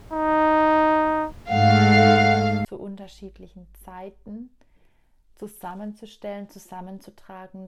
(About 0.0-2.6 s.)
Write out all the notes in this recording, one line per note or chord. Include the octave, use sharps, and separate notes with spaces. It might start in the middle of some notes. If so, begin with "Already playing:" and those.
D#4
G#2 A3 F5 F#5